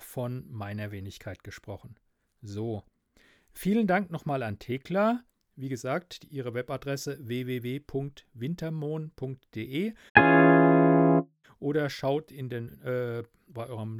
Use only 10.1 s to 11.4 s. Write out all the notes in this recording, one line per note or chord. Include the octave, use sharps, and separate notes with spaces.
E3 C#4 F4 G#4 G#5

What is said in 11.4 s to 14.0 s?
oder schaut in den, äh, bei eurem